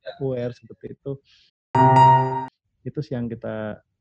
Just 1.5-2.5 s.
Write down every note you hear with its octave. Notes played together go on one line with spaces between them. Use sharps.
C3 A#5
A#5